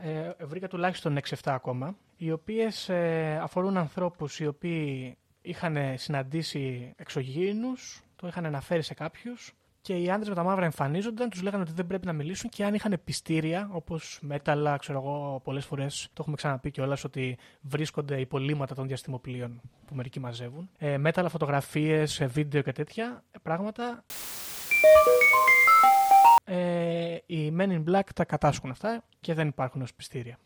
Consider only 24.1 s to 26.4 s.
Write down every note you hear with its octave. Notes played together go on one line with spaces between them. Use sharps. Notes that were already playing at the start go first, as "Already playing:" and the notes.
D7
D#5
D6
B4
C#7
C6
C7
E6
G5
G5
A#5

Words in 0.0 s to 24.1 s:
Ε, βρήκα τουλάχιστον 6-7 ακόμα, οι οποίες ε, αφορούν ανθρώπους οι οποίοι είχαν συναντήσει εξωγήινους, το είχαν αναφέρει σε κάποιους και οι άντρες με τα μαύρα εμφανίζονταν, τους λέγανε ότι δεν πρέπει να μιλήσουν και αν είχαν πιστήρια, όπως μέταλλα, ξέρω εγώ, πολλές φορές το έχουμε ξαναπεί κιόλας ότι βρίσκονται υπολείμματα των διαστημοπλοίων που μερικοί μαζεύουν. Ε, μέταλλα, φωτογραφίες, βίντεο και τέτοια πράγματα.